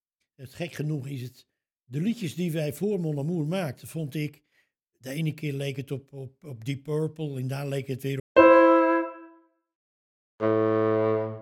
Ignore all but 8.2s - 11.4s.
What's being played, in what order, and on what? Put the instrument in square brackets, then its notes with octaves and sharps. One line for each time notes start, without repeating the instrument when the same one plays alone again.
[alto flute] E4 [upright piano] C5
[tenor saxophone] A2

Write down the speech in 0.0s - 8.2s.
het gek genoeg is het, de liedjes die wij voor Mon Amour maakten, vond ik, de ene keer leek het op, op, op Deep Purple en daar leek het weer